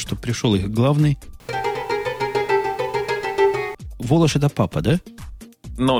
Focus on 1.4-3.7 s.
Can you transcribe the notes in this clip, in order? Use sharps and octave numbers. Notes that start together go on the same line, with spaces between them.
A#4
G4 A4
G#4 A#4
A4 B4
G#4 A#4
A4 B4
G#4 A#4
G#4 A#4
G4 A4
G4 A4
A4 B4
G#4 A#4
G#4 A#4
G4 A4
G4 A4
F#4 G#4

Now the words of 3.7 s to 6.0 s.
Волош это папа, да? Ну,